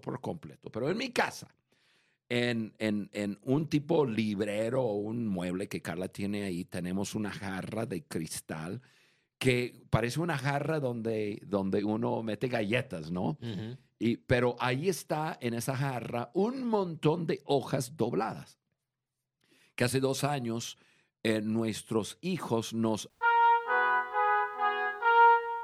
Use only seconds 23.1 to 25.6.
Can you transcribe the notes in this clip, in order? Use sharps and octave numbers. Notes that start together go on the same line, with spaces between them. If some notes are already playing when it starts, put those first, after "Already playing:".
A#4
B3 F#4 G#4 B4
G#4 B4
B3 F#4 G#4
A#4